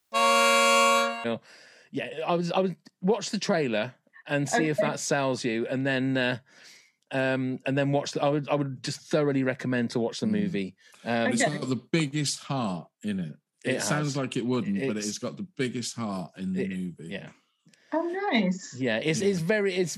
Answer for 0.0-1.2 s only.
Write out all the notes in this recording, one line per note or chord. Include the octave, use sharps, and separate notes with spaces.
A#3 C#5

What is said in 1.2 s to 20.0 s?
he'll, yeah, I was I would watch the trailer and see if that sells you and then uh, um and then watch the, I would I would just thoroughly recommend to watch the movie. Um It's Okay. got the biggest heart in it. It, It sounds like it wouldn't, but It's- it's got the biggest heart in the It- movie. yeah. Oh, nice. Yeah, it's it's very it's